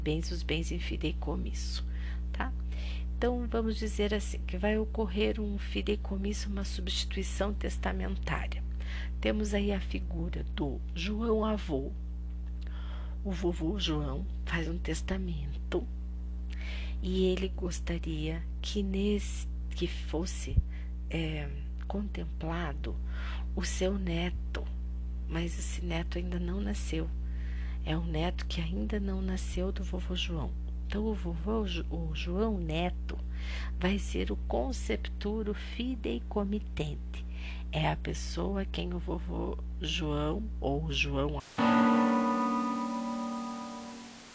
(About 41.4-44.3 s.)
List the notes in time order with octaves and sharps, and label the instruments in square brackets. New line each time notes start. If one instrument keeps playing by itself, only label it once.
[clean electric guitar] G3 A#3 B3 C#4 D4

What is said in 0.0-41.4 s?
bens, os bens em fideicomisso? Então, vamos dizer assim, que vai ocorrer um fideicomisso, uma substituição testamentária. Temos aí a figura do João avô. O vovô João faz um testamento e ele gostaria que nesse que fosse é, contemplado o seu neto, mas esse neto ainda não nasceu. É um neto que ainda não nasceu do vovô João. Então, o vovô o João Neto vai ser o concepturo fideicomitente. É a pessoa quem o vovô João ou João